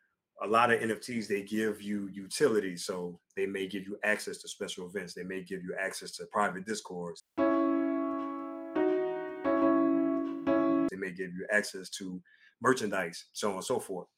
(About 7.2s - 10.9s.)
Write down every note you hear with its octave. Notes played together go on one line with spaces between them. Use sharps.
C#4 E4
D#4 F#4
C#4 E4
C#4 E4
C#4 E4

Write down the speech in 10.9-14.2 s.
They may give you access to merchandise, so on and so forth.